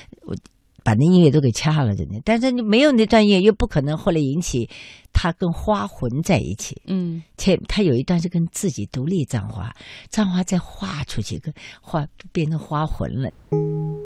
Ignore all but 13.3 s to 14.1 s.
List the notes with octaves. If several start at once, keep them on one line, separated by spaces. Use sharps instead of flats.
D#3 G#4